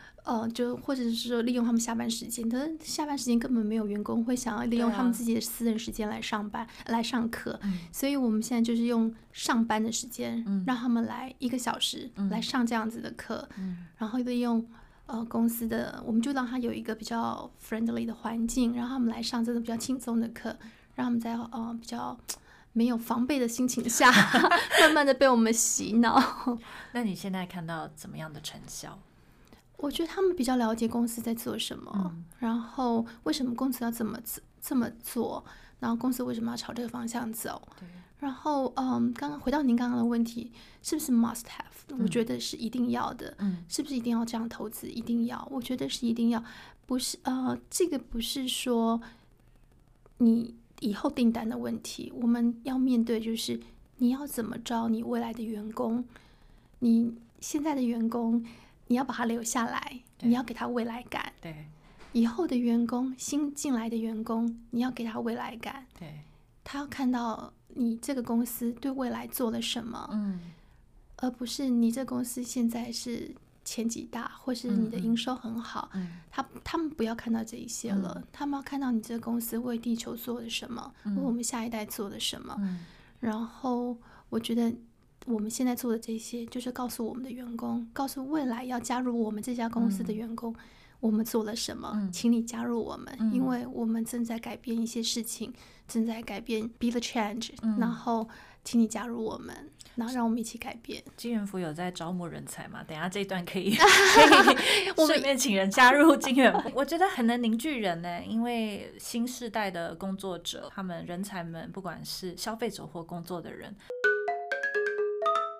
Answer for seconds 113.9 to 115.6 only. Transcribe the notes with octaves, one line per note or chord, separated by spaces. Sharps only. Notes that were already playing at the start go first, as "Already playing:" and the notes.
Already playing: B4
G#4 F#6
F5
C#5 G6
G#6
G#4 G#6
G6
G#4
E5 D#6
E6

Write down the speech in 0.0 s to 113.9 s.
呃，就或者是说利用他们下班时间，可是下班时间根本没有员工会想要利用他们自己的私人时间来上班、啊、来上课，嗯、所以我们现在就是用上班的时间，嗯、让他们来一个小时、嗯、来上这样子的课，嗯、然后利用 呃公司的，我们就让他有一个比较 friendly 的环境，然后他们来上这种比较轻松的课，让他们在呃比较。没有防备的心情下，慢慢的被我们洗脑。那你现在看到怎么样的成效？我觉得他们比较了解公司在做什么，嗯、然后为什么公司要这么这么做，然后公司为什么要朝这个方向走。对然后，嗯，刚刚回到您刚刚的问题，是不是 must have？、嗯、我觉得是一定要的。嗯，是不是一定要这样投资？一定要？我觉得是一定要。不是，呃，这个不是说你。以后订单的问题，我们要面对就是你要怎么招你未来的员工，你现在的员工你要把他留下来，你要给他未来感。对，以后的员工新进来的员工，你要给他未来感。对，他要看到你这个公司对未来做了什么，嗯，而不是你这公司现在是。前几大，或是你的营收很好，他他们不要看到这一些了，嗯、他们要看到你这个公司为地球做了什么，嗯、为我们下一代做了什么。嗯、然后我觉得我们现在做的这些，就是告诉我们的员工，告诉未来要加入我们这家公司的员工。嗯我们做了什么？嗯、请你加入我们，嗯、因为我们正在改变一些事情，正在改变，be the change、嗯。然后，请你加入我们，然后让我们一起改变。金元福有在招募人才吗？等下这一段可以， 可以顺便请人加入金元福。我觉得很能凝聚人呢，因为新时代的工作者，他们人才们，不管是消费者或工作的人，